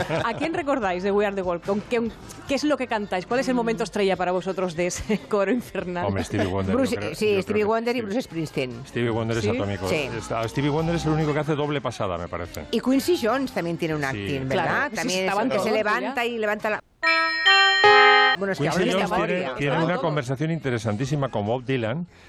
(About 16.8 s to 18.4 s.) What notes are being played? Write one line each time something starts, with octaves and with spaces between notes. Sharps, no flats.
E4 A#6 D7
G4 A#6 G7
C4 G#4